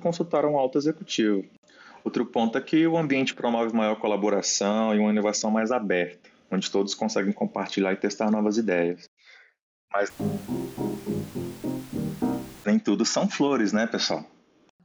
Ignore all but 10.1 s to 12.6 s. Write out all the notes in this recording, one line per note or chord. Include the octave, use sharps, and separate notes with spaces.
G#1 G#2 G3
C2 C3 F3
C2 C3 F3 G#3 D#4
G#1 G2 F3 G#3
F1 F2 C3
C3 F3 C4 D#4
F1 D#2 D#3 G3
C2 C3 G3 A#3 D#4